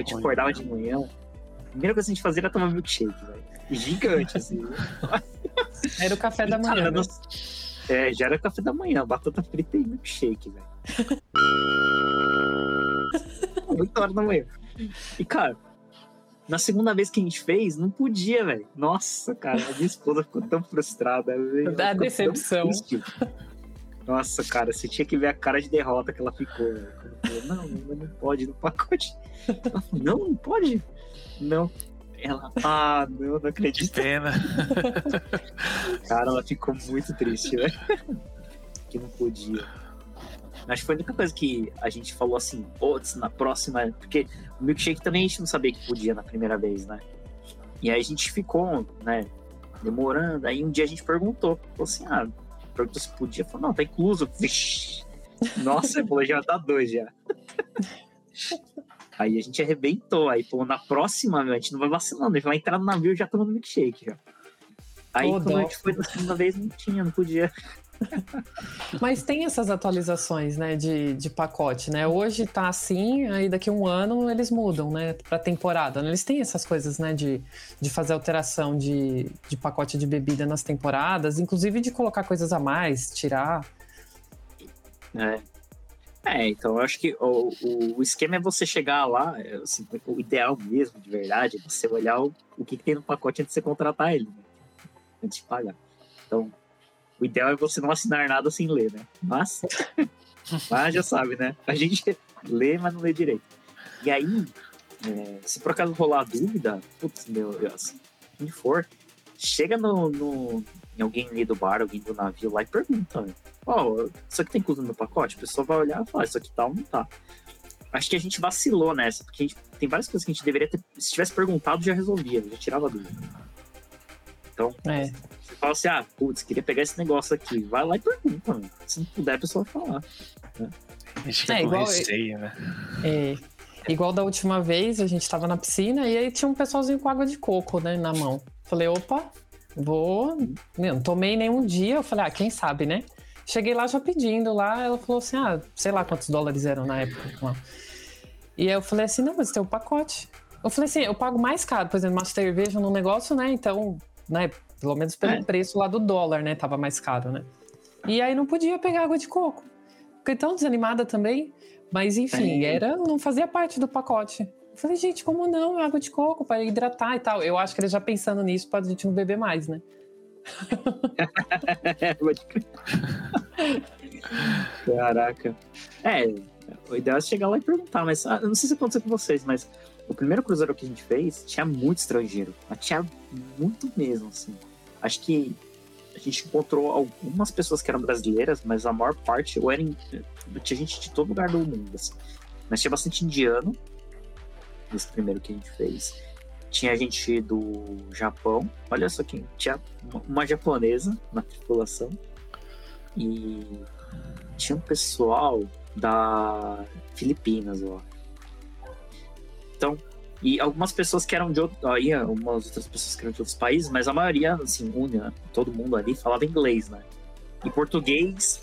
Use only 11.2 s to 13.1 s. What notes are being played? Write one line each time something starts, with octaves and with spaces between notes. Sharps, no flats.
C#2 E6 F6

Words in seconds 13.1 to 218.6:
8 horas da manhã. E, cara, na segunda vez que a gente fez, não podia, velho. Nossa, cara, a minha esposa ficou tão frustrada. Da decepção. Nossa, cara, você tinha que ver a cara de derrota que ela ficou. Falou, não, não pode no pacote. não, não pode. Não. Ela, ah, não, não acredito. Que pena. Cara, ela ficou muito triste, velho. que não podia. Acho que foi a única coisa que a gente falou assim, putz, na próxima. Porque o milkshake também a gente não sabia que podia na primeira vez, né? E aí a gente ficou, né, demorando. Aí um dia a gente perguntou, falou assim, ah, perguntou se podia. Falou, não, tá incluso. Vixi, Nossa, falou, já dá dois já. Aí a gente arrebentou. Aí, pô, na próxima, meu, a gente não vai vacilando. A gente vai entrar no navio já tomando milkshake já. Aí, Ô, quando a gente foi da segunda vez, não tinha, não podia. Mas tem essas atualizações, né, de, de pacote, né? Hoje tá assim, aí daqui a um ano eles mudam, né, pra temporada. Eles têm essas coisas, né, de, de fazer alteração de, de pacote de bebida nas temporadas, inclusive de colocar coisas a mais, tirar. É. É, então eu acho que o, o, o esquema é você chegar lá, é, assim, o ideal mesmo, de verdade, é você olhar o, o que, que tem no pacote antes de você contratar ele, né? Antes de pagar. Então, o ideal é você não assinar nada sem ler, né? Mas, mas já sabe, né? A gente lê, mas não lê direito. E aí, é, se por acaso rolar dúvida, putz, meu Deus, quem for, chega no, no, em alguém ali do bar, alguém do navio lá e pergunta, né? Ó, isso aqui tem incluso no pacote? A pessoa vai olhar e falar, isso aqui tá ou não tá. Acho que a gente vacilou nessa, porque gente, tem várias coisas que a gente deveria ter. Se tivesse perguntado, já resolvia, já tirava a dúvida. Então, É. você fala assim, ah, putz, queria pegar esse negócio aqui. Vai lá e pergunta, mano. Se não puder, a pessoa vai falar. A gente fica É, igual- receio, né? É, igual da última vez, a gente tava na piscina e aí tinha um pessoalzinho com água de coco, né, na mão. Falei, opa, vou. Não tomei nenhum dia. Eu falei, ah, quem sabe, né? Cheguei lá já pedindo lá, ela falou assim, ah, sei lá quantos dólares eram na época. lá. E aí eu falei assim, não, mas tem o pacote. Eu falei assim, eu pago mais caro, por exemplo, uma cerveja num negócio, né? Então, né, pelo menos pelo É. preço lá do dólar, né? Tava mais caro, né? E aí não podia pegar água de coco. Fiquei tão desanimada também. Mas enfim, É. era, não fazia parte do pacote. Eu falei, gente, como não? É água de coco para hidratar e tal. Eu acho que eles já pensando nisso pra gente não beber mais, né? Caraca. É, o ideal é chegar lá e perguntar, mas ah, não sei se aconteceu com vocês, mas o primeiro cruzeiro que a gente fez tinha muito estrangeiro. Mas Tinha muito mesmo, assim. Acho que a gente encontrou algumas pessoas que eram brasileiras, mas a maior parte ou era tinha gente de todo lugar do mundo, assim. Mas tinha bastante indiano nesse primeiro que a gente fez. Tinha gente do Japão, olha só quem tinha uma japonesa na tripulação e tinha um pessoal da Filipinas, ó. Então, e algumas pessoas que eram de outro, aí algumas outras pessoas que eram de outros países, mas a maioria, assim, unha, todo mundo ali falava inglês, né? E português,